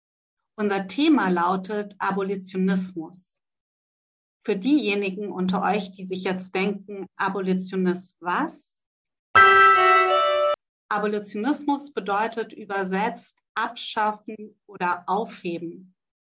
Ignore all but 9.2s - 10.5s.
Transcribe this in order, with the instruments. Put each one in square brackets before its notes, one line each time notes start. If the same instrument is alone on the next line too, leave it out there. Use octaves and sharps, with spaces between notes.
[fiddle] G4 [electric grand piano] E6 G6 B6
[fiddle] F#4 E5
D5